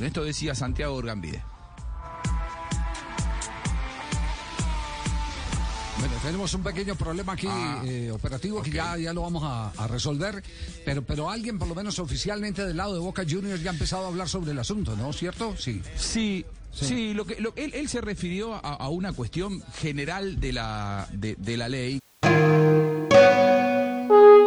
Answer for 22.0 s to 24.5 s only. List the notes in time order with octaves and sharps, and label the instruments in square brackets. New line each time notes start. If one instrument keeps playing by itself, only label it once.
[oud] D#3 E4 F4
B3 C#5
[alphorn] G#4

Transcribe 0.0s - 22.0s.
Esto decía Santiago Orgambide. Bueno, tenemos un pequeño problema aquí ah, eh, operativo que ya, ya lo vamos a, a, resolver, pero, pero alguien, por lo menos oficialmente del lado de Boca Juniors, ya ha empezado a hablar sobre el asunto, ¿no? ¿Cierto? Sí. Sí, Sí, lo que, él, se refirió a, una cuestión general de la, de, la ley